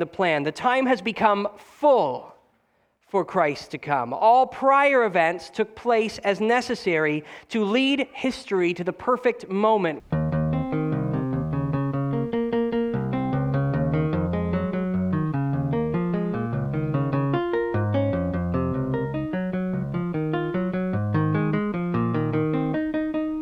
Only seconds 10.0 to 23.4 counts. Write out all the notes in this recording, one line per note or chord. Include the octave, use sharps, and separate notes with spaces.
D#2
D#2
C4
D#3
C2
C3
D#2
C#3
C#3
C#3
A#3
A#3
A#3
A#3
C2
C4
C#2
C#3
D#2
D#3
F2
G#3
F#3
F#3
F#2
D#3
C#3
D#2
A#3
F3
G#3
A#2
C#2
D#3
C#3
C#3
F4
A#4
G#2
C#4
F2
F2
C3
C#2
A#4
D#4
F#3
F#3
C#2
F3
D#3
F4
F#3
F#3
G#2
D#3
G#3
G#3
F3
A#2
D#3
D#3
C4
D#4
D#4
D#4